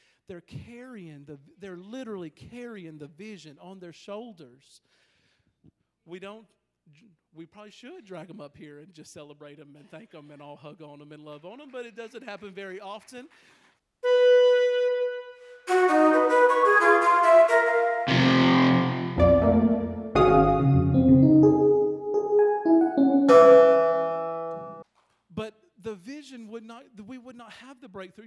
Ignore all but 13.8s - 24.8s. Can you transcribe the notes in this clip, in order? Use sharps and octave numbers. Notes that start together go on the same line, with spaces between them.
B4
F#4
D#4
B4
B4
C#6
G#4
F4
F4
E5
A#4
F5
C3 F3
B1 F2 D5
A3 A#3
G#1 C#4 F#4 G#4 F5 D#6
C#3
F2
C4
C#3
D#4
G#4
G#4
G#5
E4
F#5
C#4
E3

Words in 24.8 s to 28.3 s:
but the vision would not, we would not have the breakthrough.